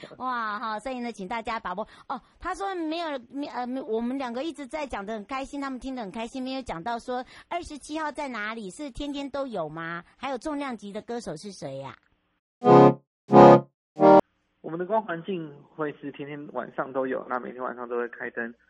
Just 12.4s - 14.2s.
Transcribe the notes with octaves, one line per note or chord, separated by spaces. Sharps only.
C#3 F3 G#3 B3
C#3 F3 G#3 B3
D#3 G3 A#3